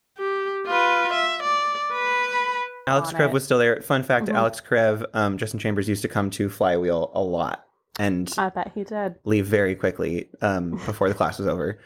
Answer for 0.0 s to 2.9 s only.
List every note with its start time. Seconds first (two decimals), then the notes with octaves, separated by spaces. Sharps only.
0.19 G4
0.67 F4 B4
1.13 E5
1.43 D5
1.93 B4 B5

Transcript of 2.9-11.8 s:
Alex Karev it. was still there. Fun fact Mhm. Alex Karev, um, Justin Chambers used to come to Flywheel a lot and I bet he did. leave very quickly um, before the class was over.